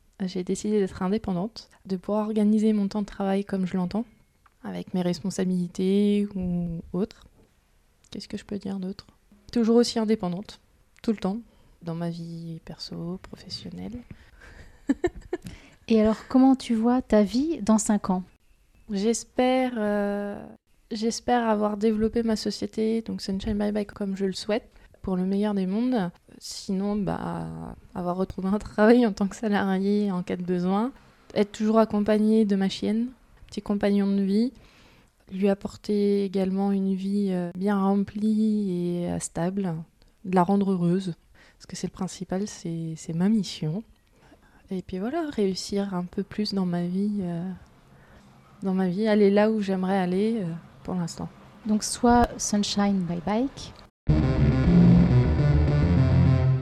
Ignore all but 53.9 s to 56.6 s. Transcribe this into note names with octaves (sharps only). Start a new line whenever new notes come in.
D2 D#3
C3
D2
C3
C2 F3
B2
C2
B2
D#2
D3
D#2
D3
F2
C3
F2
C3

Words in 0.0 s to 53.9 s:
J'ai décidé d'être indépendante, de pouvoir organiser mon temps de travail comme je l'entends, avec mes responsabilités ou autres. Qu'est-ce que je peux dire d'autre? Toujours aussi indépendante, tout le temps, dans ma vie perso, professionnelle. Et alors, comment tu vois ta vie dans 5 ans? J'espère euh, j'espère avoir développé ma société, donc Sunshine Bye Bye comme je le souhaite, pour le meilleur des mondes. Sinon, bah, avoir retrouvé un travail en tant que salarié en cas de besoin. Être toujours accompagné de ma chienne, petit compagnon de vie lui apporter également une vie euh, bien remplie et euh, stable, de la rendre heureuse, parce que c'est le principal, c'est ma mission. Et puis voilà, réussir un peu plus dans ma vie, euh, dans ma vie, aller là où j'aimerais aller pour l'instant. Donc soit Sunshine by Bike,